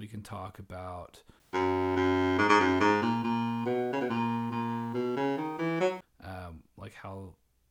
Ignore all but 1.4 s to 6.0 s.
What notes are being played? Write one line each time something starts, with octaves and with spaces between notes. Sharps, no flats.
F#2
F#2
G#2
G#2
F#2
G#2
A#2
A#2
B2
C#3
B2
A#2
A#2
B2
C#3
D#3
E3
F#3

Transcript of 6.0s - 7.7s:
um, like how